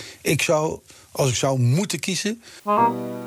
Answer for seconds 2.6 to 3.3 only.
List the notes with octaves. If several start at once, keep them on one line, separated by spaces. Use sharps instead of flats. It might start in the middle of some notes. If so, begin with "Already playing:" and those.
G#3
B2 G3 A#3 B3 E4